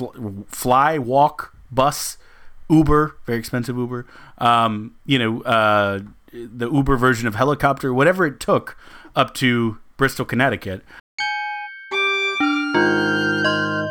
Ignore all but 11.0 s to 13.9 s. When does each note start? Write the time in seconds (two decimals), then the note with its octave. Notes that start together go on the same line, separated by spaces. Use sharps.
11.19 G#5 G6 C#7
11.91 G4 D6
12.40 D4 F6
12.74 G#2 D#3 F4 G6
13.44 D#5 C6 F6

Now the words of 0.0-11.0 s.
fly, walk, bus, Uber, very expensive Uber, um, you know, uh, the Uber version of helicopter, whatever it took up to Bristol, Connecticut,